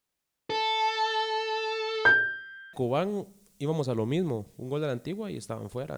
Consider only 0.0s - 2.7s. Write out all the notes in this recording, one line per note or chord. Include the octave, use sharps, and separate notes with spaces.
A4
G6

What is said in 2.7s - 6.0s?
Cobán íbamos a lo mismo. Un gol de la Antigua y estaban fuera.